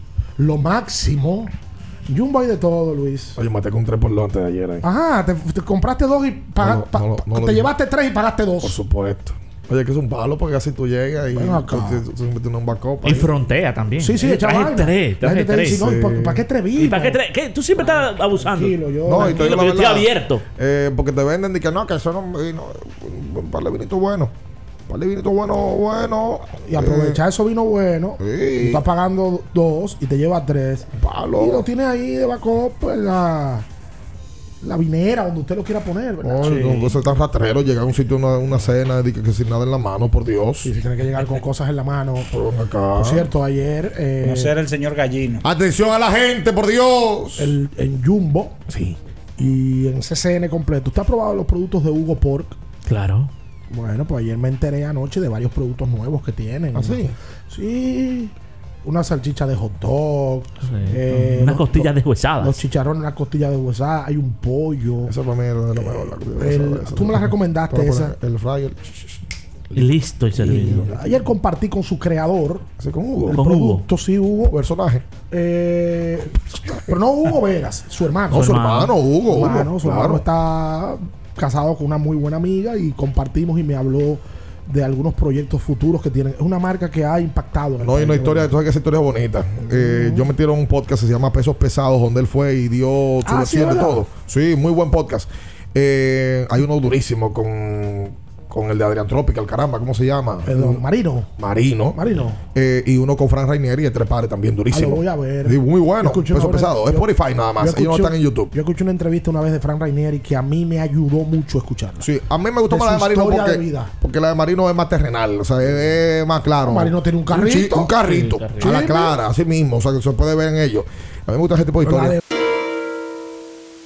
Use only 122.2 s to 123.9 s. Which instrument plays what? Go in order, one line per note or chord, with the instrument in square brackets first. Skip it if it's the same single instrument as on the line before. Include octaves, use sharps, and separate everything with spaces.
[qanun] E4 A#4 C5 D5